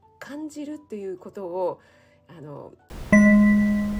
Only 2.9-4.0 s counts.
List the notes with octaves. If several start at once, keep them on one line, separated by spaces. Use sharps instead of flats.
G#3 B6